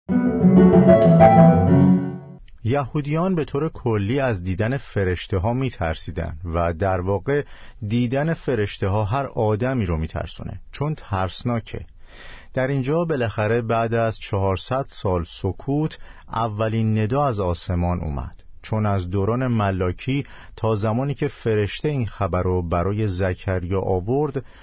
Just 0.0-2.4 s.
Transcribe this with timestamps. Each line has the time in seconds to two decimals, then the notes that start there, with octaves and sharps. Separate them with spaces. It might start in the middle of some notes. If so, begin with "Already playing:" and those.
0.09 G3 B3
0.25 D2
0.40 C#3 F#3
0.56 D2 D4 F#4
0.66 A4
0.72 C#3 F#3 E4 G4
0.88 A2 C#5 E5
1.05 E3 B3
1.19 A2 E5 G5
1.36 E3 B3
1.51 F#2
1.67 C#3 F#3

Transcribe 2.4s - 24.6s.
یهودیان به طور کلی از دیدن فرشته ها می ترسیدن و در واقع دیدن فرشته ها هر آدمی رو می ترسونه چون ترسناکه. در اینجا بالاخره بعد از 400 سال سکوت اولین ندا از آسمان اومد. چون از دوران ملاکی تا زمانی که فرشته این خبر رو برای زکریا آورد